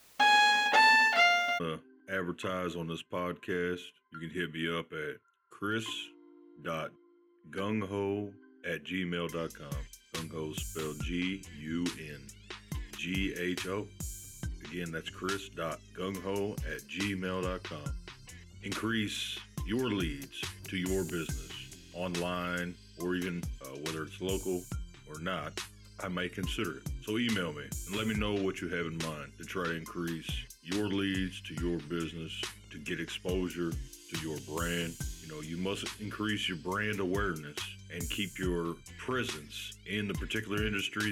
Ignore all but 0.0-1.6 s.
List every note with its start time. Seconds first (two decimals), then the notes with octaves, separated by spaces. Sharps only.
0.19 G#5
0.74 A5
1.15 F5